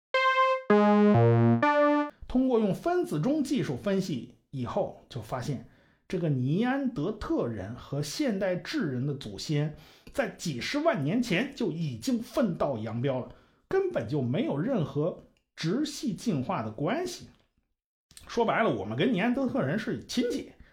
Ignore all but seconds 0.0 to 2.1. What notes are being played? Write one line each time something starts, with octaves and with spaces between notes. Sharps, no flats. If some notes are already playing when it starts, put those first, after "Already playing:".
C5
G#3
A#2
D4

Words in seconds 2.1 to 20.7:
通过用分子钟技术分析以后，就发现这个尼安德特人和现代智人的祖先，在几十万年前就已经分道扬镳了。根本就没有任何直系进化的关系。说白了，我们跟尼安德特人是亲戚